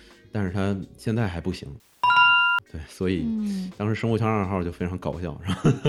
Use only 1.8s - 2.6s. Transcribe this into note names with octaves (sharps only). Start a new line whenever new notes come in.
B5
F6
B5